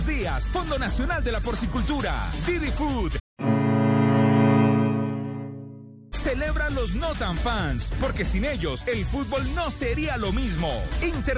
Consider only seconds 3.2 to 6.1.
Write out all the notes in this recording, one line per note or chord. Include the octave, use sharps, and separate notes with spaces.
A2 C#3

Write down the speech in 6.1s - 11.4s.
celebra los no tan fans, porque sin ellos el fútbol no sería lo mismo. Inter